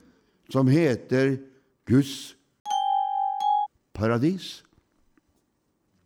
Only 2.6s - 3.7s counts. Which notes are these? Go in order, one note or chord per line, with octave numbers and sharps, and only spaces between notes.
G#5
G5
G#5